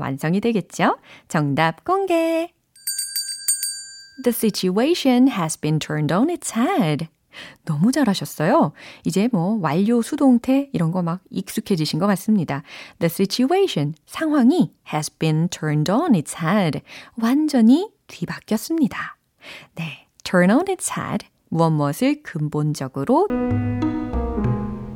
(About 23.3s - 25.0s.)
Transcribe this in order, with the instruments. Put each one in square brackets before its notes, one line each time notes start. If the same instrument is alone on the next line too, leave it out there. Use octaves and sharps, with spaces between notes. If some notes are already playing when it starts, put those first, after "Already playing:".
Already playing: [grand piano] B3 [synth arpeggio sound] D#4
[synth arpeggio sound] G#2
D#4
[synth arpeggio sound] B1 [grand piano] A#3
[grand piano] G#3
[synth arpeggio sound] B2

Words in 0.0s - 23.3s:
완성이 되겠죠? 정답 공개. The situation has been turned on its head. 너무 잘하셨어요. 이제 뭐 완료 수동태 이런 거막 익숙해지신 것 같습니다. The situation, 상황이 has been turned on its head. 완전히 뒤바뀌었습니다. 네, turn on its head 무엇 무엇을 근본적으로